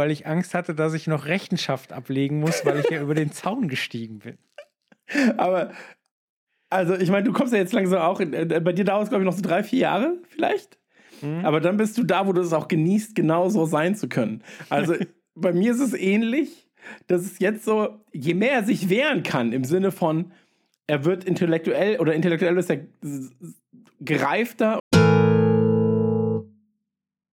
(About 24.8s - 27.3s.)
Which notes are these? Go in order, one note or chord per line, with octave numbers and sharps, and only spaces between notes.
A2 E3 A#4 G#5